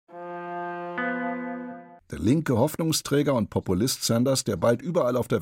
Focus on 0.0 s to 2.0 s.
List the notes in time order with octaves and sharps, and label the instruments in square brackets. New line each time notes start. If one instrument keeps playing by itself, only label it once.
[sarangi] F3
[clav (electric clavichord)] B3